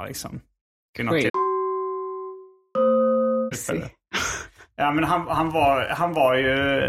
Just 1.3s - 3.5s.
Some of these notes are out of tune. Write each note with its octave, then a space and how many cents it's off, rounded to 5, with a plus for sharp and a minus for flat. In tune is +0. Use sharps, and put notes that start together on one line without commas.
F#4 +40 C6 -10
A#3 -40 C5 +0 D#6 +5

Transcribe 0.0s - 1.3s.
liksom. Vid något Crazy.